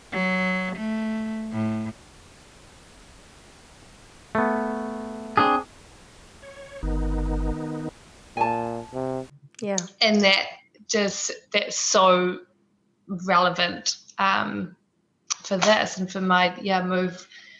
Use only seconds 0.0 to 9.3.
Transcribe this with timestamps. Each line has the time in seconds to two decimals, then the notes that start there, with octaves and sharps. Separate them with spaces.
0.12 F#3
0.76 A3
1.52 A2
4.35 A3 B3
5.37 C4 D4 G#4
6.42 C#5
6.83 G1 D#3 B3 D#4
8.37 A#2 G#5 A5
8.94 C3